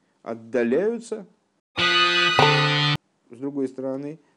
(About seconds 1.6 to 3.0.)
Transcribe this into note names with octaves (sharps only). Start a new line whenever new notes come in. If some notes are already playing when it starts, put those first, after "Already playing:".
F3 D#6 F#6 B6
D3 C4 A4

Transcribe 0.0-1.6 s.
отдаляются,